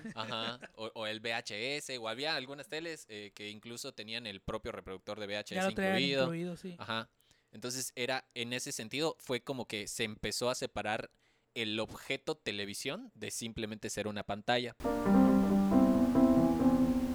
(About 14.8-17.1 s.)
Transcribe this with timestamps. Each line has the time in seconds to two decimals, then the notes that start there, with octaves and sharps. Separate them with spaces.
14.84 A#3 D4
15.06 G3
15.14 C4
15.28 G3
15.43 D4
15.50 G3
15.71 E2 C4 E4
15.94 E2
16.15 E2 C4 E4
16.37 E3
16.59 E2 C4
16.81 E2